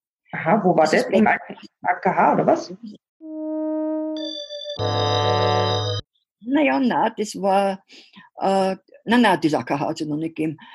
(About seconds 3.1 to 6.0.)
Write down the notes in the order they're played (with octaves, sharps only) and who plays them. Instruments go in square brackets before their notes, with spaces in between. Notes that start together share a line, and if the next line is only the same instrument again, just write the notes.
[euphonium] D#4
[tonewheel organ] D5
[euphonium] F2 [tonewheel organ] G#2 B4 D#5 [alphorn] D3
[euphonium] F#3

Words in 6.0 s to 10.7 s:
Naja, nein, das war, äh, nein, nein, das AKH hat es noch nicht gegeben.